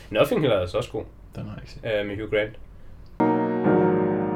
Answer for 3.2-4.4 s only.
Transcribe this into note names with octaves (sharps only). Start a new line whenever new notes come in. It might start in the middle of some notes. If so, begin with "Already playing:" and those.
Already playing: B2 F#3 A#3 D#4
A#1 G#2 D#3 F#3 A#3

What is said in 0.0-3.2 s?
Nothing Hill er altså også god Den har jeg ikke set. øh, med Hugh Grant.